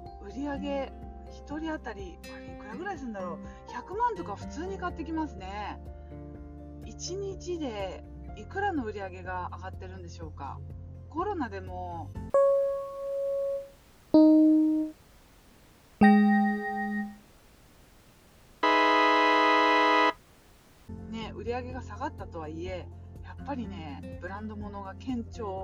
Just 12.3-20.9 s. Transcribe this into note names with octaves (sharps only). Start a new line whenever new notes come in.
C#5
D#4
G#3 G5 A#6
D#4 G#4 B4 E5 B5 C6